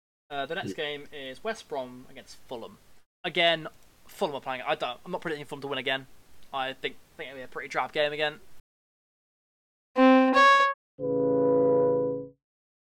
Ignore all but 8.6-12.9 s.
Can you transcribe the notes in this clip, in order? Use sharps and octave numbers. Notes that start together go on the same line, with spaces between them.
C4
C#5
A1 C#3 B4